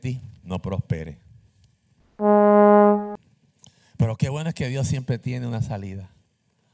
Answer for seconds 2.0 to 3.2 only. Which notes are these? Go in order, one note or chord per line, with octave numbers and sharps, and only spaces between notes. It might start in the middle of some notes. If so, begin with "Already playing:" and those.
G#3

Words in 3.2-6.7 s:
Pero qué bueno es que Dios siempre tiene una salida.